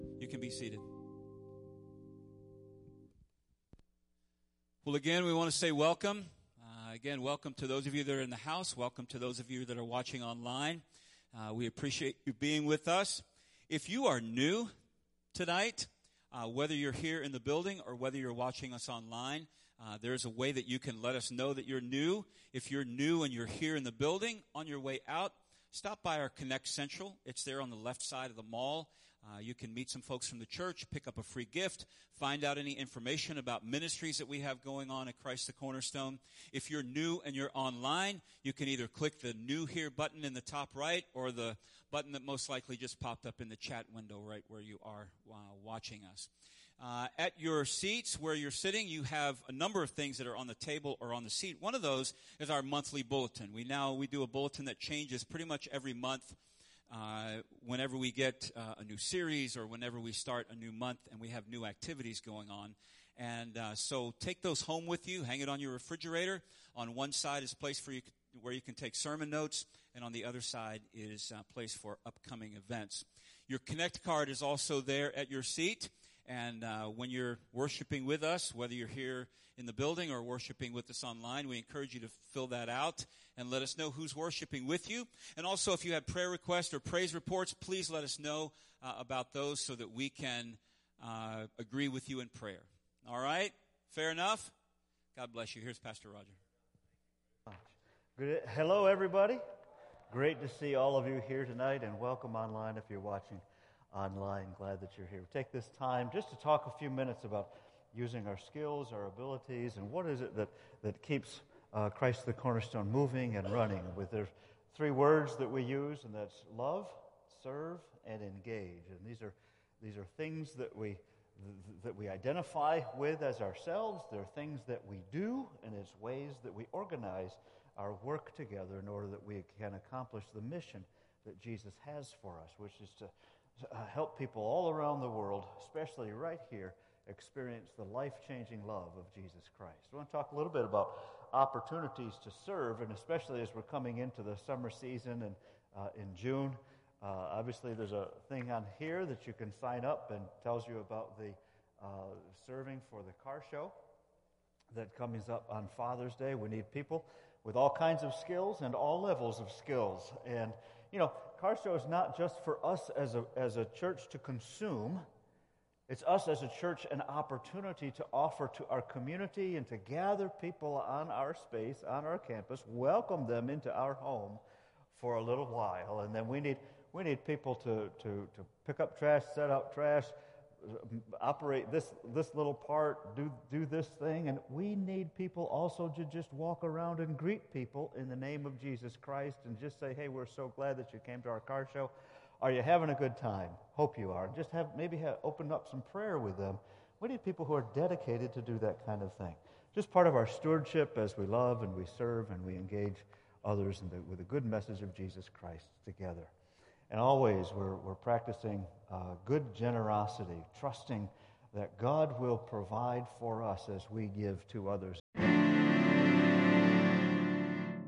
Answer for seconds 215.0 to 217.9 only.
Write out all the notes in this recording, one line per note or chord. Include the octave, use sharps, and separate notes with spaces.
A2 D3 F3 F#3 C4 D4